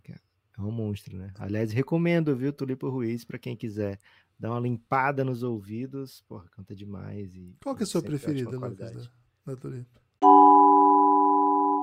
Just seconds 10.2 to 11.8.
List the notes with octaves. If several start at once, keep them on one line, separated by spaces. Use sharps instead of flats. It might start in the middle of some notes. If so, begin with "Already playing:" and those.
D4 G4 F#5 G#5 B5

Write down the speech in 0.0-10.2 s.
Que é é um monstro, né? Aliás, recomendo, viu, Tulipa Ruiz, para quem quiser dar uma limpada nos ouvidos. Porra, canta demais. E Qual que é a sua preferida, Lucas, da, da Tulipa?